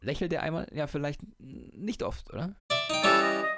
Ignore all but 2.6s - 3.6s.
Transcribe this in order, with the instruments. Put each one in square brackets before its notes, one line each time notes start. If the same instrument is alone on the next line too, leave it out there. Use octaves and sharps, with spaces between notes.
[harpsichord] D5 E5
D#4 G5
[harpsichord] E3 G3 C#4 [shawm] A4
[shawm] D#5
D#5